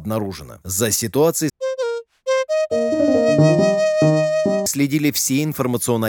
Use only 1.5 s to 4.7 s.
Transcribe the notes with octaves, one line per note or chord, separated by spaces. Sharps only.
C5
C5
A#4
C5
D#5
A#3 D#5
D#4
D4
C4
A#3
D3
D#3
F3
G3
D#3
G3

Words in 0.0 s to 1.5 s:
обнаружено. За ситуацией